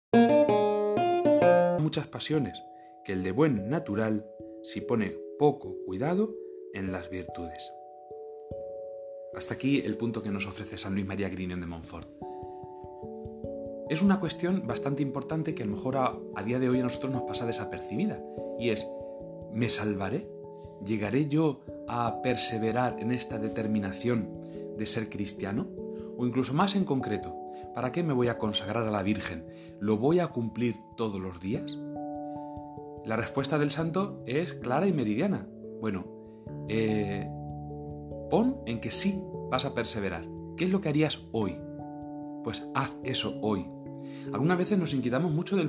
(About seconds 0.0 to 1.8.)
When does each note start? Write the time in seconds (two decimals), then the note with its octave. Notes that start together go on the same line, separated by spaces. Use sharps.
0.13 A#3
0.29 D4
0.49 G#3
0.97 F4
1.25 D4
1.42 F3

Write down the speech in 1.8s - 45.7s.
muchas pasiones, que el de buen natural si pone poco cuidado en las virtudes. Hasta aquí el punto que nos ofrece San Luis María Grignon de Montfort. Es una cuestión bastante importante que a lo mejor a, día de hoy a nosotros nos pasa desapercibida, y es, ¿me salvaré? ¿Llegaré yo a perseverar en esta determinación de ser cristiano? O incluso más en concreto, ¿para qué me voy a consagrar a la Virgen? ¿Lo voy a cumplir todos los días? La respuesta del santo es clara y meridiana. Bueno, eh, pon en que sí vas a perseverar. ¿Qué es lo que harías hoy? Pues haz eso hoy. Algunas veces nos inquietamos mucho del